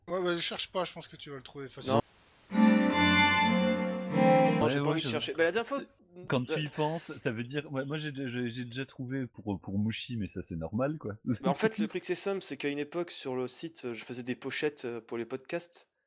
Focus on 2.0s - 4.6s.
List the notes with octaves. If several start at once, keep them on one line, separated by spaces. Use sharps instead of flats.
G3 A3 C4 D4
F#2 D4 A5 C6 D6 F#6
F#3 A#3 C4
D3 E3 F#3 A3 A#3 C4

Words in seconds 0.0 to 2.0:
Ouais bah je cherche pas, je pense que tu vas le trouver facilement.